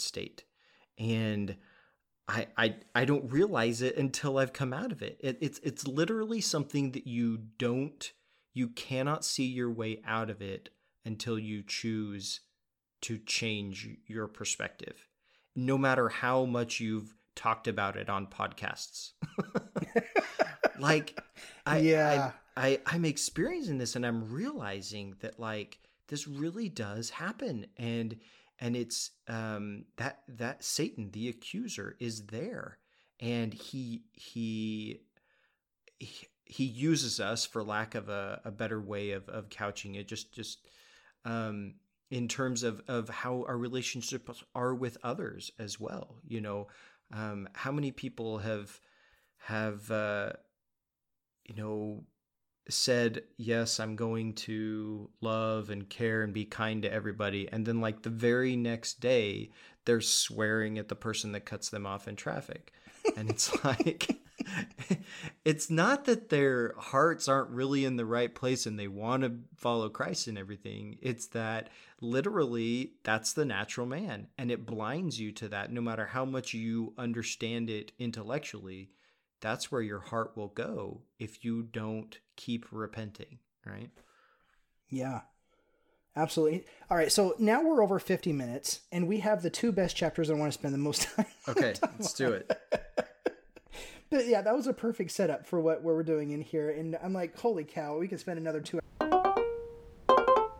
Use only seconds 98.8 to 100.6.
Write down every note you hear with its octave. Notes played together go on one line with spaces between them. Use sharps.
D#4
F#4
G4
A#4
C5
A#4
C5
A4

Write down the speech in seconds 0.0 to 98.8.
state. And I, I I don't realize it until I've come out of it. it. It's it's literally something that you don't you cannot see your way out of it until you choose to change your perspective. no matter how much you've talked about it on podcasts. like I, Yeah. I, I I'm experiencing this and I'm realizing that like this really does happen and and it's um that that Satan the accuser is there and he he he, he uses us for lack of a, a better way of, of couching it just just um in terms of of how our relationships are with others as well you know um how many people have have uh you know said yes i'm going to love and care and be kind to everybody. And then like the very next day they're swearing at the person that cuts them off in traffic. And it's like it's not that their hearts aren't really in the right place and they want to follow Christ and everything. It's that literally that's the natural man. And it blinds you to that no matter how much you understand it intellectually that's where your heart will go if you don't keep repenting, right? Yeah. Absolutely. All right, so now we're over 50 minutes and we have the two best chapters I want to spend the most time. Okay, let's do it. But yeah, that was a perfect setup for what, what we're doing in here. And I'm like, holy cow, we could spend another two